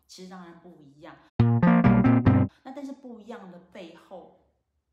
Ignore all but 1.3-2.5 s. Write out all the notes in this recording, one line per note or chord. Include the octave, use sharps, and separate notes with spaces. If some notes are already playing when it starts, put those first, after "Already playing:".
A#2
F3 A#3
B1 B2 G3 A#3
A#2 C4
D2 G2 B2 C4